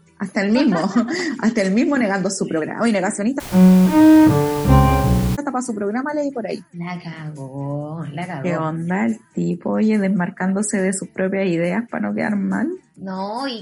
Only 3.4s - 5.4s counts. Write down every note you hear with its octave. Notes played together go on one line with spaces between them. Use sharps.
F#3
D#4
D3
C#2 C4
B1